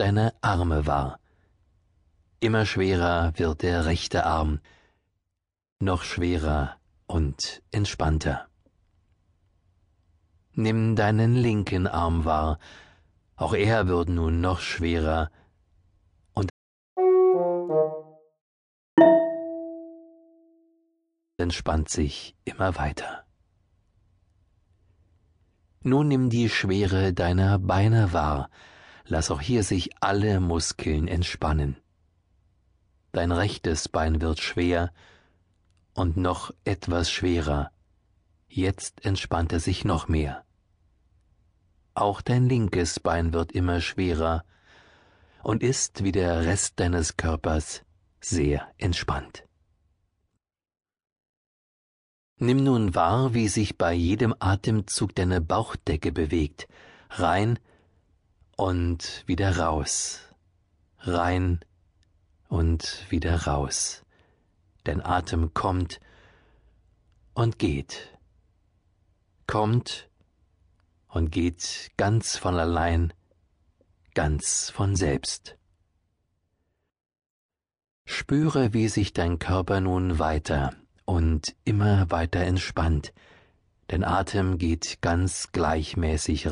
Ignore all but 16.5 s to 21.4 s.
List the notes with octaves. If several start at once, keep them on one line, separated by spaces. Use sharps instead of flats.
F#4
F3
D#3
E4 E5